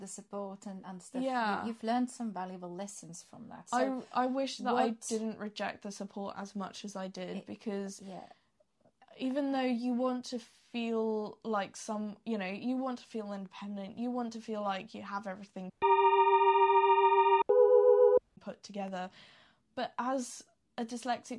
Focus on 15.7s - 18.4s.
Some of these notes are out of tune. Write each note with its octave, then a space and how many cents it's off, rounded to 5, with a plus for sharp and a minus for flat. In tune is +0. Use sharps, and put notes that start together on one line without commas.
G4 +0 A#5 +0 D6 +45
G#4 +0 B4 +0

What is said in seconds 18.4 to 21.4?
put together but as a dyslexic